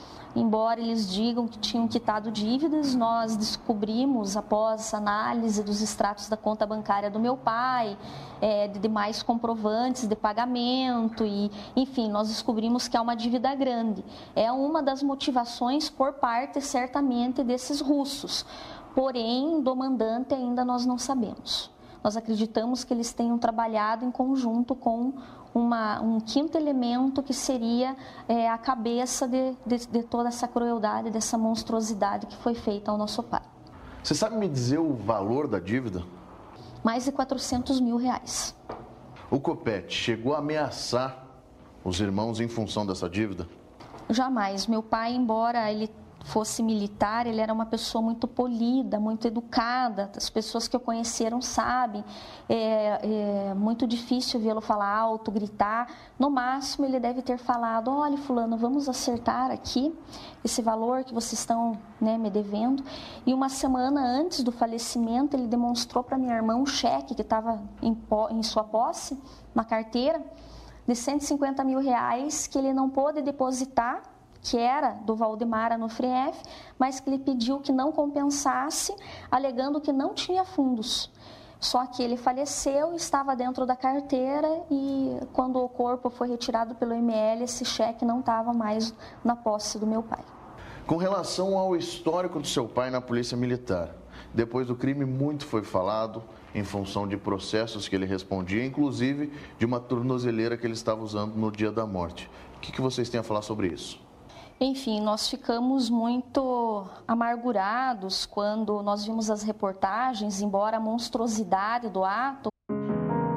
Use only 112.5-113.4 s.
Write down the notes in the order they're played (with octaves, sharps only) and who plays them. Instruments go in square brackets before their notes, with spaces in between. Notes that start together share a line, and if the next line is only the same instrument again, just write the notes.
[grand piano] C#3 [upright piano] G#3
[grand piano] E2 [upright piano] G#3
[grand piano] C#3 [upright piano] A#3